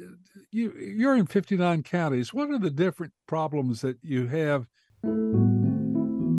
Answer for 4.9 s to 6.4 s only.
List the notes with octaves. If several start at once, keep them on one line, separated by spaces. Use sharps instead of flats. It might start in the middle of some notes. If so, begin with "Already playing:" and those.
A3 E4 A4
A2 G3 B3 F#4
D#3 A3 C4 F#4
A3 C4 E4
E3 B3 F#4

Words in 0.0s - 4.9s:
You, you're in 59 counties. What are the different problems that you have